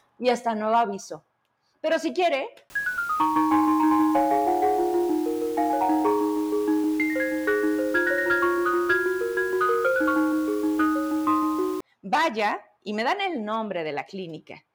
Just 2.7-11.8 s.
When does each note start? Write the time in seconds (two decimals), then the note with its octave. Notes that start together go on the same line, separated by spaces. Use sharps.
2.75 G#6
2.86 F#6
2.98 F6
3.09 D#6
3.20 D#4 A#5 C#6
3.36 D#4 A#5 C#6
3.51 D#4 G#5 C6
3.67 D#4 C6
3.80 D#4 A#5
3.91 G#5 C6
3.99 D#4
4.15 C#5 F5 G#5
4.31 G#4 F5 G#5
4.47 F4 F#5
4.62 G#4 F#5
4.78 F4
4.94 F4
5.09 D#4
5.26 A#4
5.42 A#4
5.57 D#4 F5 G#5
5.70 C#5 G#5
5.81 F#5 A#5
5.89 D#4
6.05 G#4 A#5 C#6
6.21 D#4
6.36 D#4
6.52 G#4
6.68 D#4
6.84 D#4
7.00 D#4 C7
7.10 A#6
7.16 C5 G#6 C7
7.32 D#4
7.47 G#4 F#6 A#6
7.63 D#4
7.79 C5
7.94 F4 F6 G#6
8.06 F#6 A#6
8.10 C#5
8.18 F#6 A#6
8.26 F4 F6 G#6
8.42 F4 C#6 F6
8.58 F4
8.65 D#6 F#6
8.73 F4
8.89 F#4 F6 G#6
9.06 F#4
9.21 A#4
9.37 F#4 F6 G#6
9.53 F#4
9.61 D#6 F#6
9.69 A#4
9.84 C5 F6
9.96 D#4 F#6
10.07 C#6 F6
10.16 D#4
10.32 D#4
10.48 G#4
10.63 D#4
10.79 D#4 D#6 F#6
10.95 C#5
11.11 D#4
11.27 D#4 C6 D#6
11.42 D#4
11.58 F#4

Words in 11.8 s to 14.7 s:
vaya y me dan el nombre de la clínica.